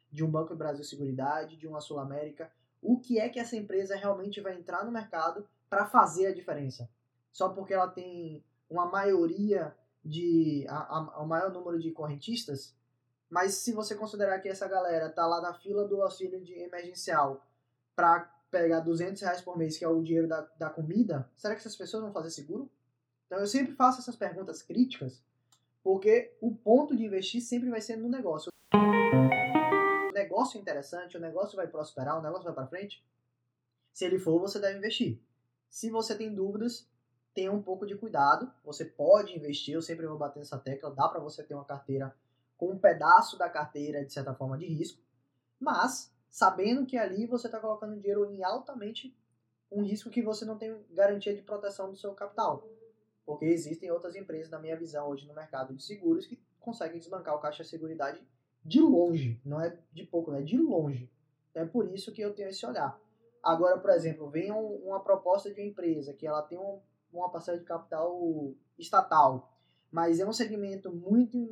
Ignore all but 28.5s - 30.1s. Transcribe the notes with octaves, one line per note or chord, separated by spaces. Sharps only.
G#3
A#4
C3
F#5
D#4
G4